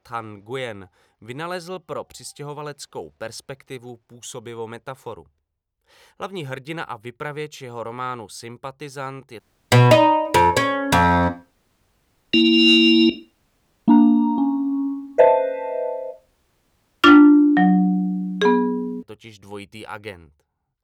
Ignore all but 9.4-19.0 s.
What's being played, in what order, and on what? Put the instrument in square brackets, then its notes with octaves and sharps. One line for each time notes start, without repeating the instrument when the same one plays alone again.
[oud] B2
D#4
F2
C#4
F2
[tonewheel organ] A#3 E4
[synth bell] A#3 D4 A#5
C#4
B4 C5 D#5 E5 A5
[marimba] D4 F4 A6
F#3
B3 G#4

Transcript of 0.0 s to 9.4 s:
Thanh Nguyen vynalezl pro přistěhovaleckou perspektivu působivou metaforu. Hlavní hrdina a vypravěč jeho románu Sympatizant je